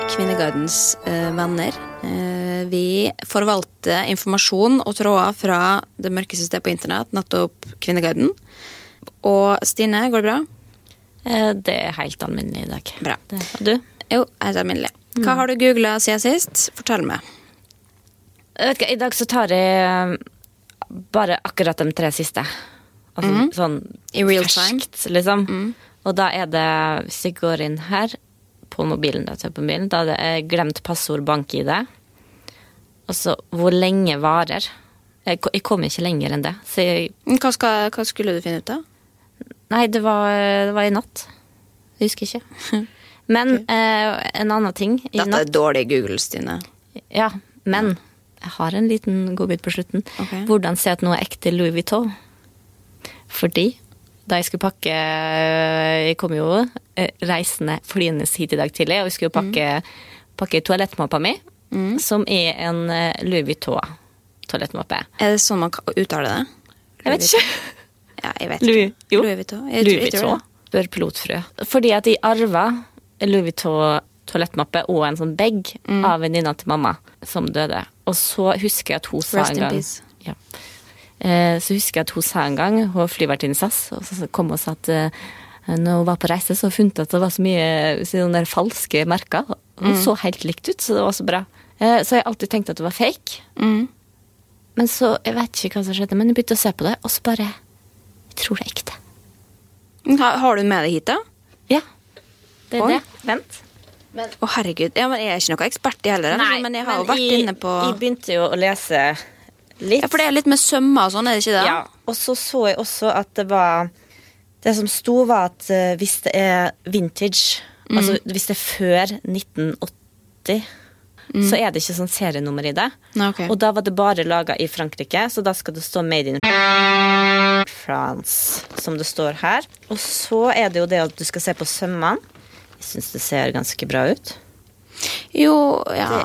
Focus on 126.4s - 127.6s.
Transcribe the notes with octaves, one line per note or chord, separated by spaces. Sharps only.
A3
G3